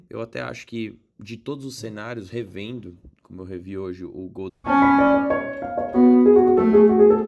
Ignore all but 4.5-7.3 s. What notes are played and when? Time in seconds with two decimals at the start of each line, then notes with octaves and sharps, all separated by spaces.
4.67 C#4 A5
4.82 B5
4.98 D5
5.14 D5
5.30 C#5
5.62 F5
5.77 C#5
5.94 B3 F#4
6.25 G#4
6.36 F#4
6.47 F#4
6.57 A3 A4
6.73 G#4
6.89 F#4
6.99 G#4
7.10 A4